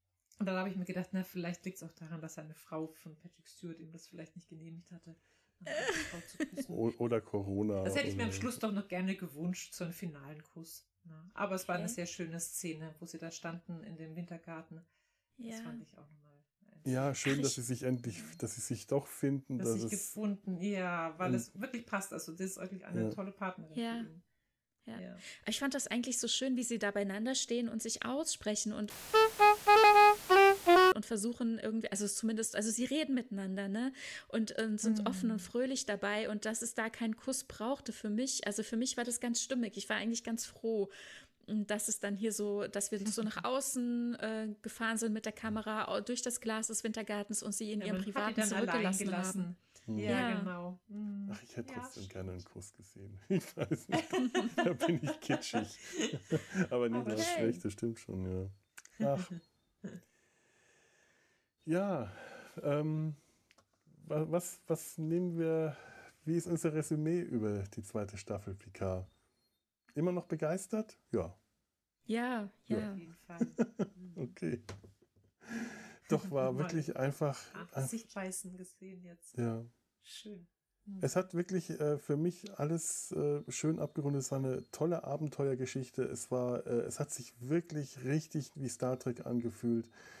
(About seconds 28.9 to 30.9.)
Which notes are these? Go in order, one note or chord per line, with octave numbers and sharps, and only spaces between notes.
A4
G#4
G#4
A4
G#4
G#4
F#4
G4
F4
F#4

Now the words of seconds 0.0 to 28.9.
und dann habe ich mir gedacht, na, vielleicht liegt es auch daran, dass eine Frau von Patrick Stewart ihm das vielleicht nicht genehmigt hatte. Oder Corona. Das hätte ich mir am Schluss doch noch gerne gewünscht, zu einem finalen Kuss. Ja. Aber es war okay. eine sehr schöne Szene, wo sie da standen in dem Wintergarten. Ja. Das fand ich auch nochmal. Ja, schön, Ach, dass sie sich endlich, dass sie sich doch finden. Dass, dass sich gefunden, ja, weil es wirklich passt. Also, das ist wirklich eine ja. tolle Partnerin. Ja. Ja. ja. Ich fand das eigentlich so schön, wie sie da beieinander stehen und sich aussprechen und,